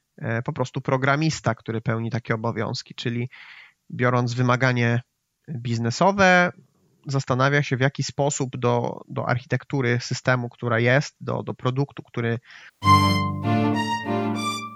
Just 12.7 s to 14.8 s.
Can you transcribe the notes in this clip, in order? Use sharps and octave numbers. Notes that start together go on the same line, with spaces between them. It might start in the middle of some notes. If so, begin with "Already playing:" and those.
G2 D3 F3 C6
A2 A3 D4 F4
A#5
A2 G3 D4 F4
D6